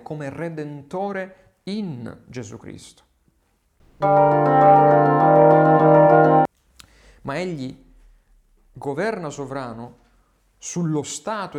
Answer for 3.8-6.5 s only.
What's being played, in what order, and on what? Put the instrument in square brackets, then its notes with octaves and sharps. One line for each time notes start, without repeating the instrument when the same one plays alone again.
[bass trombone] D3 [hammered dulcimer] G3
[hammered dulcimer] A#4
F4
C4
G3
A#4
F4
C4
[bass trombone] D#3 [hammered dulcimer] G3
[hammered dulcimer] A#4
F4
C4
[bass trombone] D#3 [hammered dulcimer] G3
[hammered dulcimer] A#4
[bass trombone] D#3 [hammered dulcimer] F4
[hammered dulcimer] C4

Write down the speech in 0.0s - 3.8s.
come redentore in Gesù Cristo.